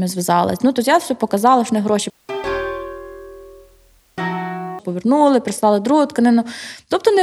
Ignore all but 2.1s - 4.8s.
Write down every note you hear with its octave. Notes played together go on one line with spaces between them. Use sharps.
G4 E5
E1 F4 G4 C#5
F3 F#3 E4 F#4